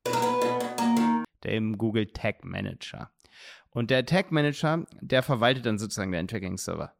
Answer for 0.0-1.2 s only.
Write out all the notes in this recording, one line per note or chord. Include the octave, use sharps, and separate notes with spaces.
B2 B4
A#4
B3 B4
B2
B2
A#3
D#3